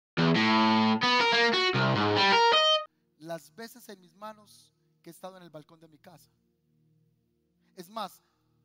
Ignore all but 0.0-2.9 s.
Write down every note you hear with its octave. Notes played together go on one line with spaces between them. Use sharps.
E2
A2
B3
A#4
A#3
F#4
C2
G#2
G3
A#4
D#5